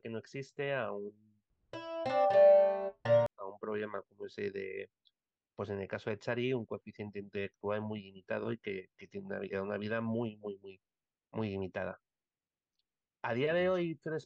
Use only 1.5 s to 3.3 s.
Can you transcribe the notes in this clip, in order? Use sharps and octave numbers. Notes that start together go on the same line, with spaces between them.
E4
C4 D4
G3 A3
A#2 D3 A#4